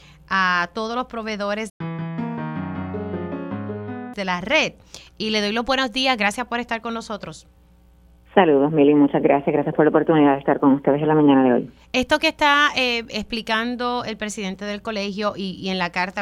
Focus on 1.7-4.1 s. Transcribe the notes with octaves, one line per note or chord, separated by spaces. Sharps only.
E3
E3
A#3
D#3
F#2
F#2
G#3
F3
C#4
G#2
G#3
B3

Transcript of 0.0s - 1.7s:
a todos los proveedores